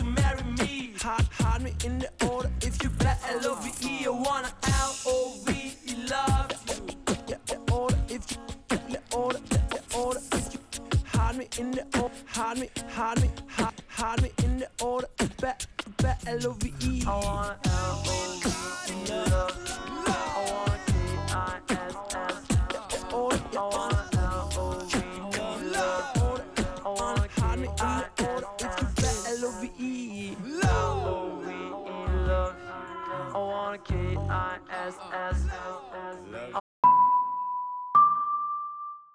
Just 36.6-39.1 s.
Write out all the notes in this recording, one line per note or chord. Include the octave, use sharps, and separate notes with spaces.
B5
D6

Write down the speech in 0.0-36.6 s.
marry me. Hide, hide me in the order if you bet L-O-V-E. I wanna L-O-V-E love you. Yeah, the order if you the order, the order if you hide me in the order, hide me, hide me, hide, hide me in the order. Bet, bet L-O-V-E. I wanna L-O-V-E love. I wanna K-I-S-S. I